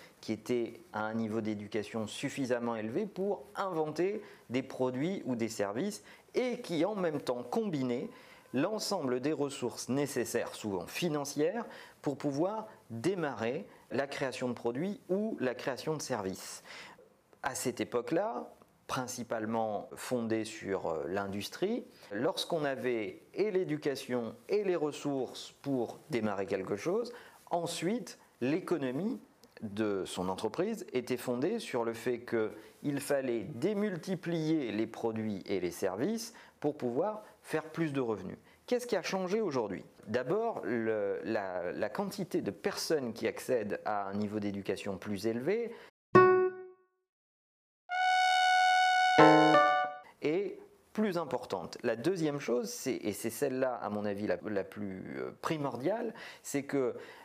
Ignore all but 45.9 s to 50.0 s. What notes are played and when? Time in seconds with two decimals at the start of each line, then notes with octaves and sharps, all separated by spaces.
46.15 F#4
47.92 F#5
49.18 D#3 A4 C5
49.54 D5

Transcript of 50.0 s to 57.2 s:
est plus importante. La deuxième chose, et c'est celle-là à mon avis la, plus euh, primordiale, c'est que